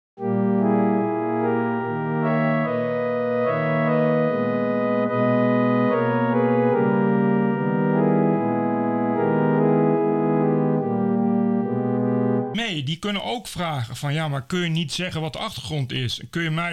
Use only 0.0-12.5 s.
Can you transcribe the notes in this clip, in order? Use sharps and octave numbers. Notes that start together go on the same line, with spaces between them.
A#2 G3 A#3 G4
E4 G#4
A#2 A#3
G4 A#4
D#3 A#3
C#5 E5
A#2 A#3 B4 D#5
D#3 A#3 C#5 E5
B4 D#5
A#2 G#3 B3
B2 G#3 B3 B4 D#5
B2 A#3 A#4 C#5
G#4 B4
C#3 G3 A#3 G4 A#4
D#3 G3 B3
E4 G#4
A#2 G#3 B3
D#3 G#3 B3 G4 A#4
E4 G#4
D#3 G#3 B3
G4
A#2 G3 A#3 G4
G4
B2 G#3 B3
G4